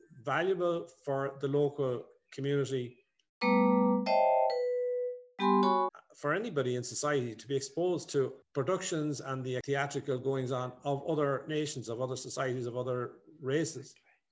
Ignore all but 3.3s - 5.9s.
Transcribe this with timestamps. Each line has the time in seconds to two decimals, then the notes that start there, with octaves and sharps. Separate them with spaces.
3.41 G3 A3 B3 B4 A#5 D6
4.06 C5 C#5 D#5 E5 G5 A5
4.50 B4
5.39 G3 B3 G4 G#5 B5 C6
5.63 F#4 C#5 G#5 B5 C#6